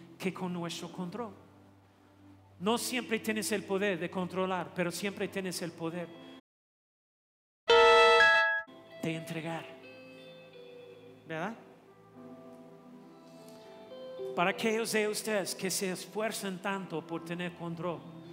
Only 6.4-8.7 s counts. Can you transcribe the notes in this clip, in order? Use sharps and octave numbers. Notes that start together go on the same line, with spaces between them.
A#4 E5 A5
G#6